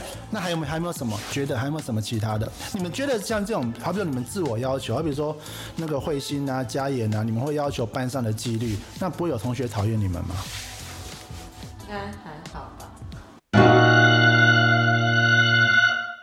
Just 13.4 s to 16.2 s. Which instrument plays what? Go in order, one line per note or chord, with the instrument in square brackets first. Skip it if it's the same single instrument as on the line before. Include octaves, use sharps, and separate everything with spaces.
[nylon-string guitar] A#2 D#4 F#4 [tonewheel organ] F5 F#6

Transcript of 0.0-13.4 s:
那还有没还有没有什么？觉得还有没有什么其他的？你们觉得像这种，好比说你们自我要求，好比说那个慧心啊、嘉言啊，你们会要求班上的纪律，那不会有同学讨厌你们吗？应该还好吧，